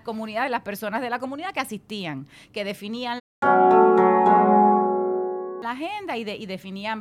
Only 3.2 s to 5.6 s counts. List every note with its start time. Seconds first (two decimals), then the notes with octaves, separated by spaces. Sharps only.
3.42 B2 F#3 C#4
3.71 A3
3.97 F#3
4.25 B2 F#3 G#3